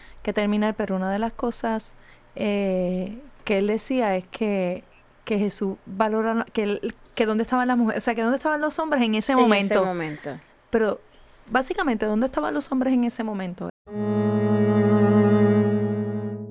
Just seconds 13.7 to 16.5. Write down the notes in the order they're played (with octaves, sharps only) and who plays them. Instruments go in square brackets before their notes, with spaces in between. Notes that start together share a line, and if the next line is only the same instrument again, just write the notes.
[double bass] A2 G#3